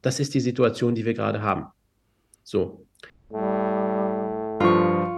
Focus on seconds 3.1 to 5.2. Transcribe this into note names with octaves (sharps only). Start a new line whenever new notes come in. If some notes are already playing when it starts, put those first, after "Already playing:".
A2 G3
G2 F3 F4 C#6